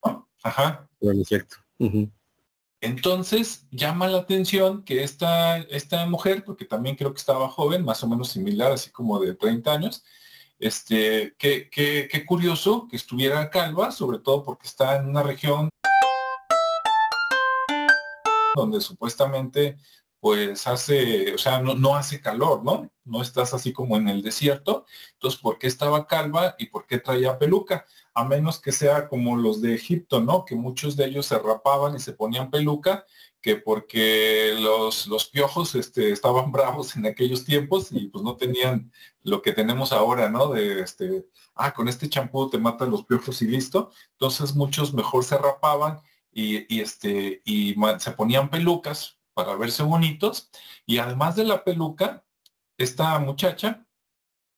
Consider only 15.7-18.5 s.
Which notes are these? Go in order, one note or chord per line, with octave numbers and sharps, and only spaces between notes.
G5
C5
E5
A5
F6
C5
D4
G6
A4